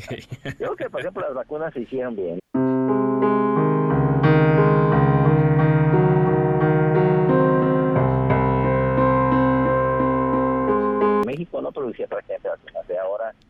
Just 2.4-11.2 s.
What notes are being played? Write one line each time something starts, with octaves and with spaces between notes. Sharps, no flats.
C3
G#3
G#3
D#3
C#2
D#3
G#3
C#2
D#3
D#3
F#3
D#3
D#3
F#3
C4
C4
C2
C2
C4
C4
C4
C4
C4
C4
G#3
G#3